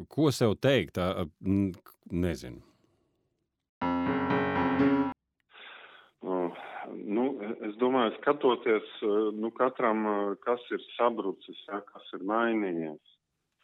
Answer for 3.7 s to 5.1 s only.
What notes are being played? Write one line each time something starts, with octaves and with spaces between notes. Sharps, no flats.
F2
F#1
F#1
F2
C#3